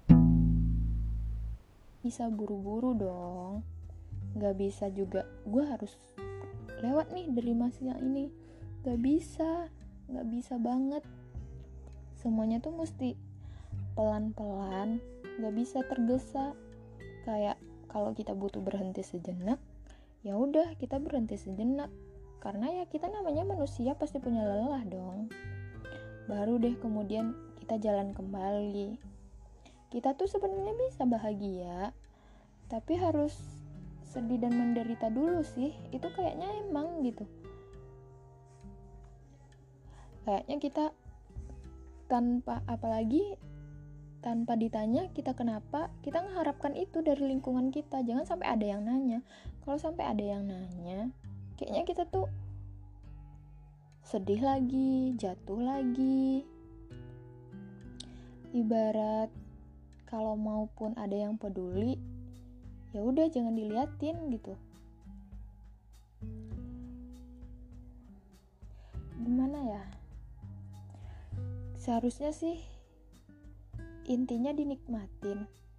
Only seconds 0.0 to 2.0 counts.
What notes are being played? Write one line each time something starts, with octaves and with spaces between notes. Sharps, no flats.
A1 E3 B3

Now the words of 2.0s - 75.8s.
bisa buru-buru dong. Nggak bisa juga gue harus lewat nih dari masalah ini. Nggak bisa nggak bisa banget. Semuanya tuh mesti pelan-pelan nggak bisa tergesa. Kayak kalau kita butuh berhenti sejenak ya udah kita berhenti sejenak karena ya kita namanya manusia pasti punya lelah dong baru deh kemudian kita jalan kembali. Kita tuh sebenarnya bisa bahagia, tapi harus sedih dan menderita dulu sih. Itu kayaknya emang gitu. Kayaknya kita tanpa apalagi tanpa ditanya kita kenapa kita mengharapkan itu dari lingkungan kita jangan sampai ada yang nanya kalau sampai ada yang nanya kayaknya kita tuh sedih lagi jatuh lagi. Ibarat kalau maupun ada yang peduli ya udah jangan diliatin gitu. Gimana ya? Seharusnya sih intinya dinikmatin.